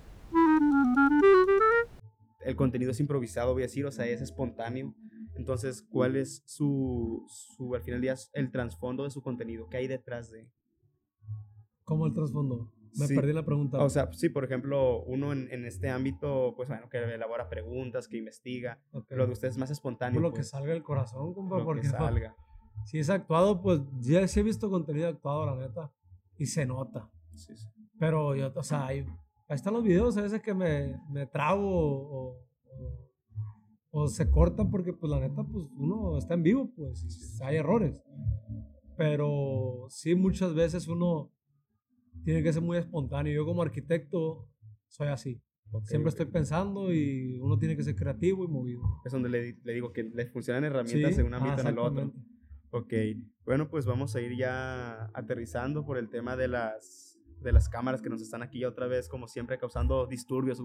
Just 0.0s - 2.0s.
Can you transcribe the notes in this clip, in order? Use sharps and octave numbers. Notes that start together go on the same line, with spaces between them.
E4
D#4
D4
C#4
B3
C#4
D4
G4
F#4
G4
A4
A#4